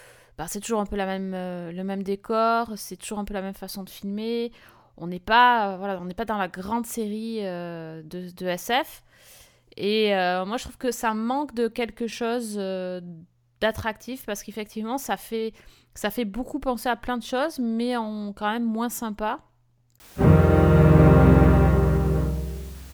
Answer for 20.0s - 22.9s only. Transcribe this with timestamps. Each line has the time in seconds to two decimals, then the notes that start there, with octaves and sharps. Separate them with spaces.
20.19 C2 F2 D#3 G3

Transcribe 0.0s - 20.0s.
Bah, c'est toujours un peu la même, le même décor, c'est toujours un peu la même façon de filmer. On n'est pas, voilà, on n'est pas dans la grande série de, de, SF. Et moi, je trouve que ça manque de quelque chose d'attractif parce qu'effectivement, ça fait, ça fait beaucoup penser à plein de choses, mais en quand même moins sympa.